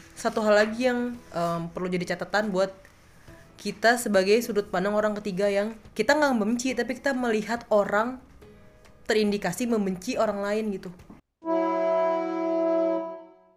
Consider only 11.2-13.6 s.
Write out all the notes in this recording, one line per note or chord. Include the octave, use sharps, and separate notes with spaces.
F#3 E4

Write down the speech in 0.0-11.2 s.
satu hal lagi yang em, perlu jadi catatan buat kita sebagai sudut pandang orang ketiga yang kita nggak membenci tapi kita melihat orang terindikasi membenci orang lain gitu.